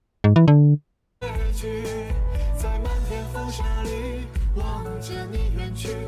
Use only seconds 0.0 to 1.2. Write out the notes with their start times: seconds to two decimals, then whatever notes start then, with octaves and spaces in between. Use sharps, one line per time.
0.24 G#2
0.36 E3
0.48 D3